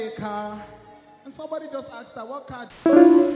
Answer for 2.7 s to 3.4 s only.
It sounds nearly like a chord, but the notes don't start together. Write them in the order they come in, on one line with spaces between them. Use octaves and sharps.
E4 C#5 D4 F4